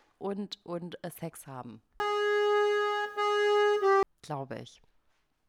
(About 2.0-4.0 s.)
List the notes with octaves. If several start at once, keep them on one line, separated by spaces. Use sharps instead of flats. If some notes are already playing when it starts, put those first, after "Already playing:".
Already playing: G#4
G#4
G4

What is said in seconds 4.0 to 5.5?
Glaube ich.